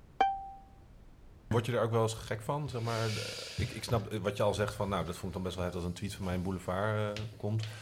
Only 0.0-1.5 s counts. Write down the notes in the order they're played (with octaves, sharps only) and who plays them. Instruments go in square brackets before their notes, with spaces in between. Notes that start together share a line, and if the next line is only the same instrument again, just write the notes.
[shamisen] G5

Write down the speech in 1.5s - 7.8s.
Word je er ook wel eens gek van? Zeg maar, ik, ik snap wat je al zegt van, nou, dat vond ik dan best wel het als een tweet van mij in Boulevard eh, komt.